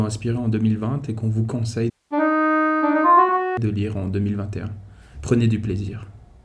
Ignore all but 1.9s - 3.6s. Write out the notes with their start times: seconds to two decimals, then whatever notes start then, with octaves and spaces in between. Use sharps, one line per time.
2.12 D4
2.18 D#4
2.83 D4
2.94 D#4
3.04 F4
3.17 F#4
3.32 F#4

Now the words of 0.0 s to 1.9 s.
inspiré en 2020 et qu'on vous conseille